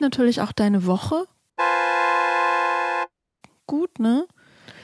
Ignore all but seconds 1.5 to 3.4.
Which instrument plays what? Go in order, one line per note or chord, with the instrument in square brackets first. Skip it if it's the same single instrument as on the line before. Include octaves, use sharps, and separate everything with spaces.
[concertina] F4 B4 C5 G#5 A5